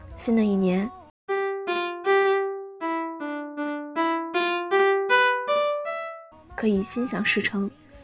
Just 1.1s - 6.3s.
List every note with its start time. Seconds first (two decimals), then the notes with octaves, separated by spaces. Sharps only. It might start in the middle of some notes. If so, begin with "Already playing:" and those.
1.29 G4
1.68 F4
2.05 G4
2.81 E4
3.20 D4
3.58 D4
3.96 E4
4.34 F4
4.72 G4
5.10 B4
5.48 D5
5.85 E5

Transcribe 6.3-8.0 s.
可以心想事成。